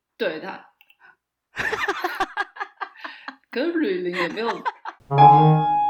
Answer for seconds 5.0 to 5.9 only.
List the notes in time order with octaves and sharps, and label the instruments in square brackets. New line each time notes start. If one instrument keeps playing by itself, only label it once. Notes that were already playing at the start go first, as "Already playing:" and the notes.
[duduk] C#3
[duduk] D3 [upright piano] G#5
[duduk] D3
D#3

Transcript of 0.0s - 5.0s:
对他，可是吕林也没有